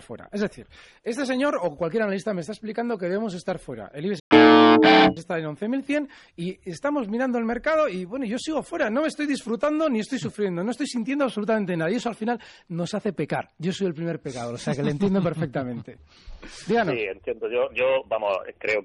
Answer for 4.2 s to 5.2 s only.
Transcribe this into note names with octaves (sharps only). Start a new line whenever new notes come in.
A#2 D#4 A4
F#2 A3 G5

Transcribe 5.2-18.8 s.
está en 11.100 y estamos mirando el mercado y bueno, yo sigo fuera. No me estoy disfrutando ni estoy sufriendo. No estoy sintiendo absolutamente nada. Y eso al final nos hace pecar. Yo soy el primer pecador, o sea que le entiendo perfectamente. Díganos. Sí, entiendo. Yo, yo, vamos, creo